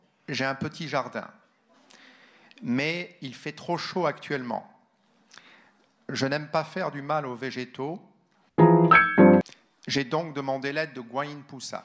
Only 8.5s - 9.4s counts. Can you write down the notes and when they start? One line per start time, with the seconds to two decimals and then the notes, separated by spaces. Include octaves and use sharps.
8.58 E3 F3 G#4 A#5
8.91 E6 G6 G#6 C#7
9.18 G2 F3 C4